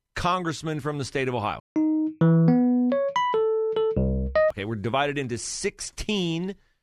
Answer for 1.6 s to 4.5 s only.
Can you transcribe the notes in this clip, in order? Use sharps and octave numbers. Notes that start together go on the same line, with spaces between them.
D#4
E3
B3
C#5
B5
A4
A4
C2
D#5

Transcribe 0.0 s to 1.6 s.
congressmen from the state of Ohio.